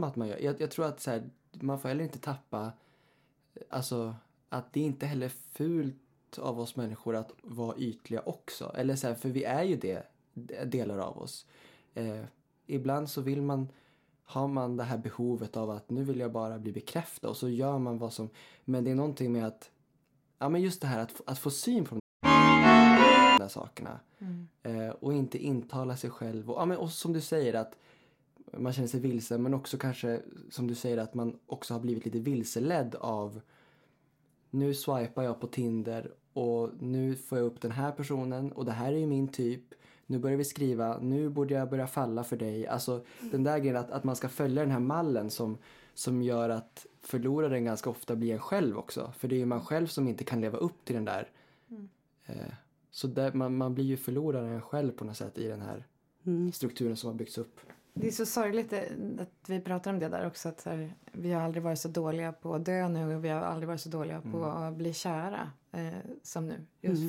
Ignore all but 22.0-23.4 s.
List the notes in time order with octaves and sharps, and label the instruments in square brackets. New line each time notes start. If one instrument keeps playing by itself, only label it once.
[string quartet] D#2 C#4 D#4 C6
A#3 F#4 A4 E5
C4 D4 B4 C5 F6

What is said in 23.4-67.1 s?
där sakerna. Eh, och inte intala sig själv. Och, ja, men, och som du säger att man känner sig vilse men också kanske som du säger att man också har blivit lite vilseledd av nu swipar jag på Tinder och nu får jag upp den här personen och det här är ju min typ. Nu börjar vi skriva, nu borde jag börja falla för dig. Alltså den där grejen att, att man ska följa den här mallen som, som gör att förloraren ganska ofta blir en själv också. För det är ju man själv som inte kan leva upp till den där. Eh, så där, man, man blir ju förloraren själv på något sätt i den här strukturen som har byggts upp. Det är så sorgligt att vi pratar om det där också. Att här, vi har aldrig varit så dåliga på att dö nu och vi har aldrig varit så dåliga på att bli kära eh, som nu. Just